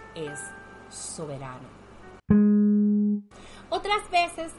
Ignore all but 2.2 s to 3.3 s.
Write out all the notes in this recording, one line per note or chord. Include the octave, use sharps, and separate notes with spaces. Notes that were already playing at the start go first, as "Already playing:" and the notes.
G#3